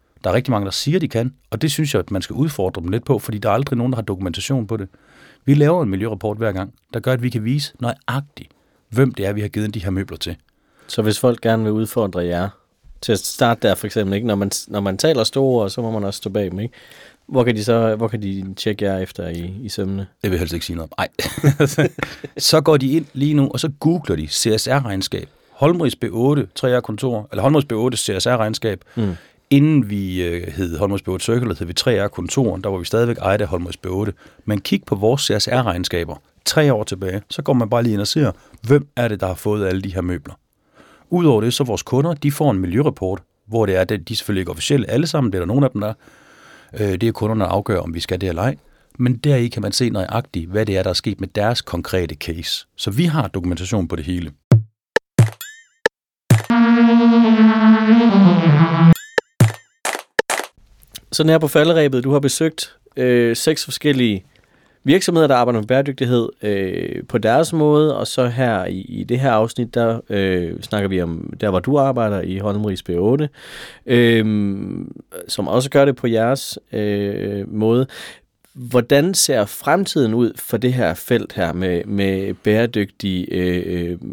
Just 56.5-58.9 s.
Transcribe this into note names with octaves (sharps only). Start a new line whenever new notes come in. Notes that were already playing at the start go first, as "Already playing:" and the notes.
Already playing: A#3
A3
A#3
G3
F3
E3
D3
E3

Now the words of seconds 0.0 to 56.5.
Der er rigtig mange, der siger, de kan, og det synes jeg, at man skal udfordre dem lidt på, fordi der er aldrig nogen, der har dokumentation på det. Vi laver en miljørapport hver gang, der gør, at vi kan vise nøjagtigt, hvem det er, vi har givet de her møbler til. Så hvis folk gerne vil udfordre jer til at starte der for eksempel, ikke? Når, man, når man taler store, så må man også stå bag dem, ikke? Hvor kan de så hvor kan de tjekke jer efter i, i sømne? Det vil jeg helst ikke sige noget om. Nej. så går de ind lige nu, og så googler de CSR-regnskab. Holmrigs B8, 3 kontor, eller Holmrigs B8 CSR-regnskab. Mm. Inden vi øh, hed Holmos B8 Circular, hed vi 3R Kontor, der var vi stadigvæk ejet af Holmos B8. Men kig på vores CSR-regnskaber tre år tilbage, så går man bare lige ind og ser, hvem er det, der har fået alle de her møbler. Udover det, så vores kunder, de får en miljørapport, hvor det er, at de er selvfølgelig ikke officielle alle sammen, det er der nogle af dem, der øh, Det er kunderne, der afgør, om vi skal det eller ej. Men deri kan man se nøjagtigt, hvad det er, der er sket med deres konkrete case. Så vi har dokumentation på det hele.